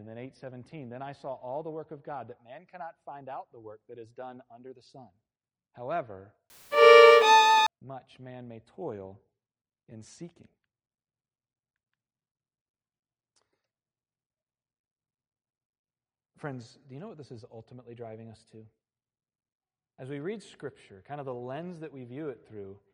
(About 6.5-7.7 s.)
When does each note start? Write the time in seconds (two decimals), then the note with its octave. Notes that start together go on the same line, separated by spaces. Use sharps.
6.74 A4 A#4 D5
7.24 A5 D#6